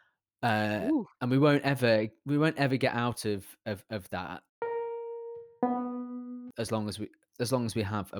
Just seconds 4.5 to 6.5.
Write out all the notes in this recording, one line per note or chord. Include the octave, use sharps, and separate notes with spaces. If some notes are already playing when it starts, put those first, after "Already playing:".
A#4
B3